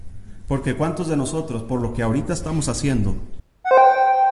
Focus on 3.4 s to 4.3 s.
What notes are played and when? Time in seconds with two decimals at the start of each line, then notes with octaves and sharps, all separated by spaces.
3.64 F#5
3.71 C5
3.77 G5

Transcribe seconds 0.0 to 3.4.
Porque ¿cuántos de nosotros, por lo que ahorita estamos haciendo,